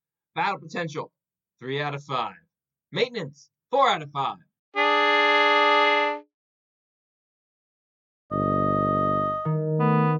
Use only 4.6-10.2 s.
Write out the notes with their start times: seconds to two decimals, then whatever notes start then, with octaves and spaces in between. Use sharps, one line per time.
4.76 D4 G#4
8.32 G1 D#5
9.45 D#3
9.80 A3 B3